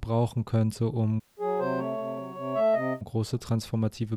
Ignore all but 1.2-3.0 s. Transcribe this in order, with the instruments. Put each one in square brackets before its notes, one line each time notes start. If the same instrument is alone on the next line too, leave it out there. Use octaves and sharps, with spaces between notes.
[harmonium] F#3 G#4
C3 C5
A3 C#5
C3
F#3
C3
A3 E5
C3 D#5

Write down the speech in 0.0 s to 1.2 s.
brauchen könnte, um